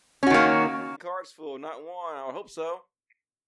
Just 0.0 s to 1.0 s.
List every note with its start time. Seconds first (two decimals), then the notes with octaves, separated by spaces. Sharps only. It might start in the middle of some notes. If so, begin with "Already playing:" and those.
0.23 C#4
0.27 F#4
0.30 D#3
0.34 A#3